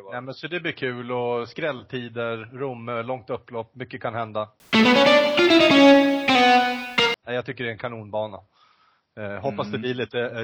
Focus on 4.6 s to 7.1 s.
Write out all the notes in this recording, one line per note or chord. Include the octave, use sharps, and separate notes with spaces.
A3
B3
C#4
D4
F4
E4
D#4
C#4
C4
B3
A#3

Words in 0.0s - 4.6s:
det vara. Nej men så det blir kul och skrälltider, Romme, långt upplopp, mycket kan hända.